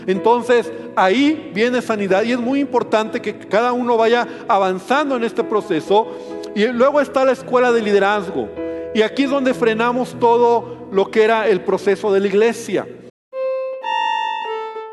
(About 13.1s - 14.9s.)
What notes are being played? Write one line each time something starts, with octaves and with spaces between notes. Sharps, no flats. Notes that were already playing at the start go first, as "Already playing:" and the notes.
C5
A5 A#5
A4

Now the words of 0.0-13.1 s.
Entonces ahí viene sanidad y es muy importante que cada uno vaya avanzando en este proceso. Y luego está la escuela de liderazgo. Y aquí es donde frenamos todo lo que era el proceso de la iglesia.